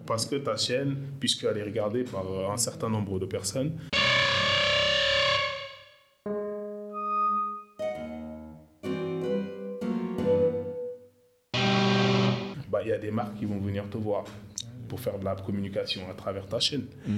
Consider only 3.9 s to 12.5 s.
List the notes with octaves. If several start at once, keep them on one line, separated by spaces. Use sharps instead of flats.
C#5 D5
G#3
D#6
D#5 F#5
D#2
E3 C4 F#4 D5
G3 B4 C5
F3 F#3 A3 A#3
G2 A#2 E3 B3 D4
B2 G3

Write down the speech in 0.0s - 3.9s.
parce que ta chaîne, puisqu'elle est regardée par un certain nombre de personnes,